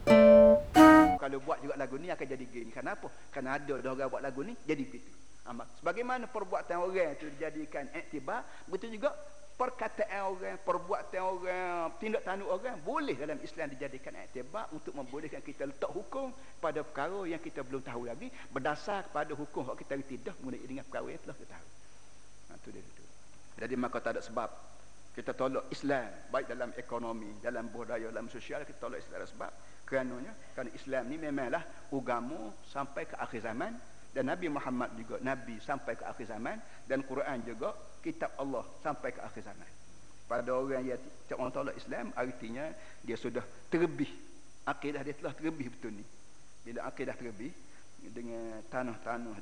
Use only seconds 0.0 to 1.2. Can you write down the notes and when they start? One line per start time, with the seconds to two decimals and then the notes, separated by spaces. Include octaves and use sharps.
0.07 A3 C5 D5
0.76 F#2 D#4 F#5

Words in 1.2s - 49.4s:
kalau buat juga lagu ni akan jadi gini. Kenapa? Kerana ada dah orang buat lagu ni jadi begitu. Sebagaimana perbuatan orang itu dijadikan iktibar begitu juga perkataan orang, perbuatan orang, tindak tanduk orang boleh dalam Islam dijadikan iktibar untuk membolehkan kita letak hukum pada perkara yang kita belum tahu lagi berdasar kepada hukum yang kita tidak mengenai dengan perkara yang telah kita tahu. Ha, itu dia itu. Jadi maka tak ada sebab kita tolak Islam baik dalam ekonomi, dalam budaya, dalam sosial kita tolak Islam ada sebab kerana Islam ni memanglah agama sampai ke akhir zaman dan Nabi Muhammad juga Nabi sampai ke akhir zaman dan Quran juga kitab Allah sampai ke akhir zaman. Pada orang yang orang tolak Islam artinya dia sudah terlebih akidah dia telah terlebih betul ni. Bila akidah terlebih dengan tanah-tanah